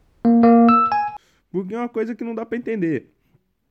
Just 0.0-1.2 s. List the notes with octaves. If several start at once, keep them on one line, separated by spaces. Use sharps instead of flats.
A#3
A#3
E6
G#5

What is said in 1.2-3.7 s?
Porque é uma coisa que não dá para entender.